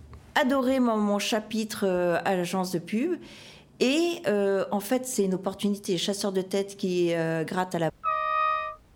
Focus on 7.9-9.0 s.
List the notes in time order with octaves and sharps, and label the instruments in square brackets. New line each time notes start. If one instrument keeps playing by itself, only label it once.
[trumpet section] D#5 D6 D#6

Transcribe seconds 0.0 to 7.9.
adorer mon, mon chapitre agence de pub. Et euh, en fait, c'est une opportunité, chasseur de tête qui euh, gratte à la